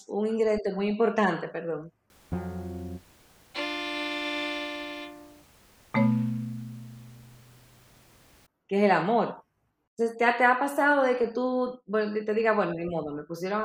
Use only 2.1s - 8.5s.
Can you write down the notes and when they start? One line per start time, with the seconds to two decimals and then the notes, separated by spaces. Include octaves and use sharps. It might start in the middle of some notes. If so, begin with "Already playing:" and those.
2.32 F2 F3 F#3
3.54 D4 F4
5.94 B2 A3 B3 C#5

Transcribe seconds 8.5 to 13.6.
que es el amor? Entonces, ¿te ha, pasado de que tú te digas, bueno, de modo, me pusieron a